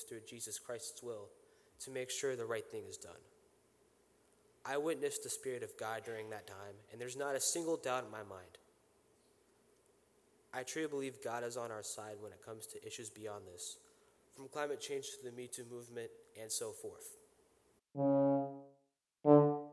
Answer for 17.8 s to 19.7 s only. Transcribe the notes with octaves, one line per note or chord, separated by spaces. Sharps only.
C#3
D3